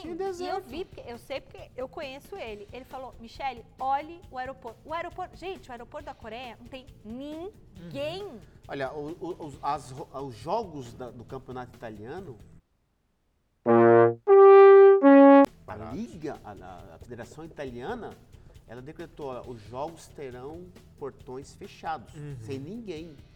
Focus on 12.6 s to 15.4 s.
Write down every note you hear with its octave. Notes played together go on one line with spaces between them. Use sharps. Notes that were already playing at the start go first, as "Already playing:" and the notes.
A#2
G4
C#4